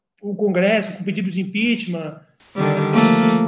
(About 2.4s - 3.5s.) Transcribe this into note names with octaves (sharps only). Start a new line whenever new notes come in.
D3 D#3 G3
F3 A3 A#3